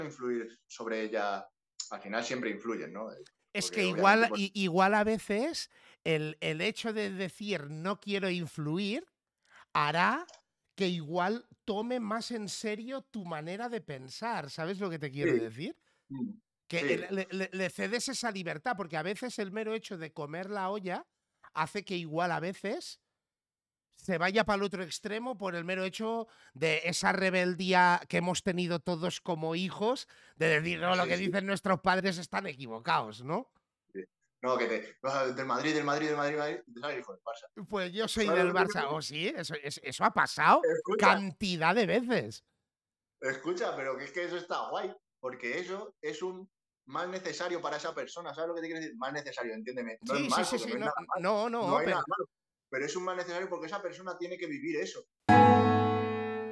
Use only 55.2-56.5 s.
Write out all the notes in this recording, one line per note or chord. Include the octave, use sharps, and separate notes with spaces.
G#2 A3 B3 F#5 G#5 B6